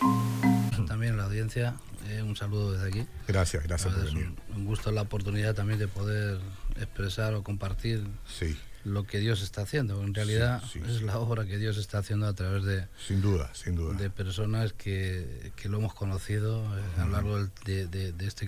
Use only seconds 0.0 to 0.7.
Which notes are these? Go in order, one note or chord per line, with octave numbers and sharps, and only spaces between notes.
A#2 G3 C4 C6
A#2 G3 C4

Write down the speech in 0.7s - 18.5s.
también la audiencia. Eh, un saludo desde aquí. Gracias, gracias por venir. Un, un, gusto la oportunidad también de poder expresar o compartir sí. Lo que Dios está haciendo. En realidad Sí, sí, es la obra que Dios está haciendo a través de, Sin duda, sin duda. de personas que, que lo hemos conocido eh, a lo largo de, de- de este